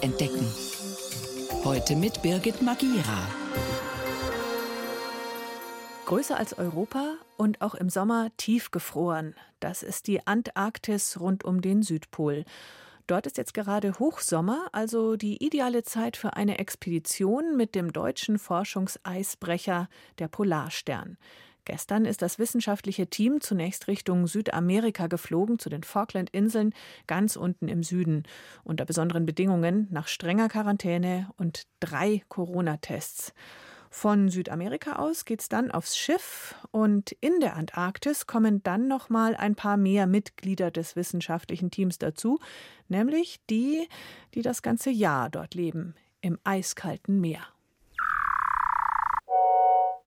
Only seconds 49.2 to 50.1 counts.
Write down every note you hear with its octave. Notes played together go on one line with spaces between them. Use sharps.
A4 A#4 C5 C#5 F#5